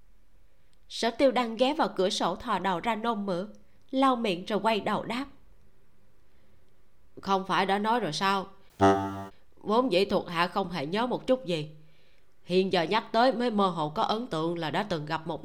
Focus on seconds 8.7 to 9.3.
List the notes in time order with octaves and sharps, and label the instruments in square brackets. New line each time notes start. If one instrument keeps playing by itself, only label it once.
[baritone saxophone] G2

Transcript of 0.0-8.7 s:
Sở tiêu đang ghé vào cửa sổ thò đầu ra nôn mửa lau miệng rồi quay đầu đáp không phải đã nói rồi sao?